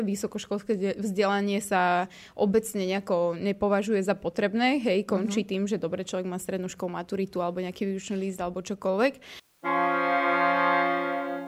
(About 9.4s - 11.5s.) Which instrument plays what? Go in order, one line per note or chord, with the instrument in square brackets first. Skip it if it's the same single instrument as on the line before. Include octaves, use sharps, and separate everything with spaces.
[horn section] F3 C#4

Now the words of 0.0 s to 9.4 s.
Vysokoškolské vzdelanie sa obecne nejako nepovažuje za potrebné, hej, končí uh-huh. tým, že dobre človek má strednú školu, maturitu alebo nejaký výučný list alebo čokoľvek,